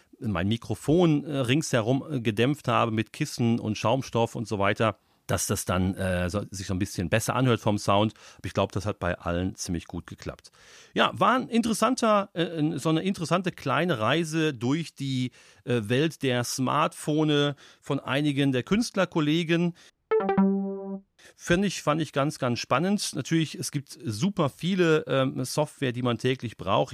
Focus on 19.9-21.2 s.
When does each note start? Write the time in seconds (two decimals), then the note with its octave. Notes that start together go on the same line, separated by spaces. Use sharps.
20.11 A4
20.20 G3
20.29 G4
20.38 G3